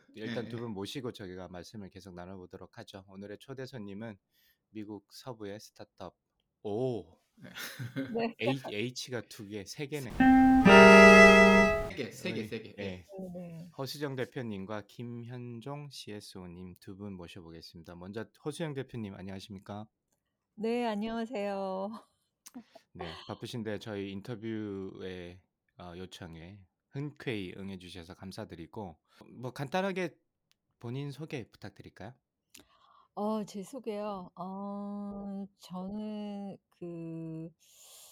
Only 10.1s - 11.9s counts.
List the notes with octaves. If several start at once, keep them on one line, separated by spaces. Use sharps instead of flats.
C4
G3 G4 G#4 A#4 E5